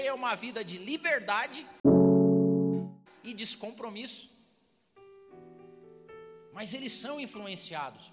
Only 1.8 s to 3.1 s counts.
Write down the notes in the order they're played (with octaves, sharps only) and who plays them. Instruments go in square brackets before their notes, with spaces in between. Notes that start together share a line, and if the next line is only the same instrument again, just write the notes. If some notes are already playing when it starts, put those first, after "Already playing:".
[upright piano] C#3 F#3 A3